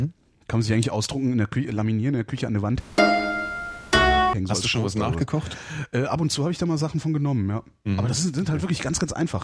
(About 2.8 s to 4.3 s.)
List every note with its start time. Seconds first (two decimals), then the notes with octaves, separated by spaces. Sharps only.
2.98 G#3 D#4 E4 F5
3.93 C2 A3 F#4 F#6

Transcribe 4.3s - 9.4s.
hängen. Hast du schon was nachgekocht? Äh, ab und zu habe ich da mal Sachen von genommen, ja. Mhm. Aber das sind, sind, halt wirklich ganz, ganz einfach.